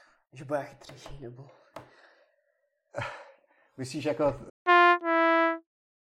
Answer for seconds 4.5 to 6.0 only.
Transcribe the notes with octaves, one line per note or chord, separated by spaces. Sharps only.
F4
E4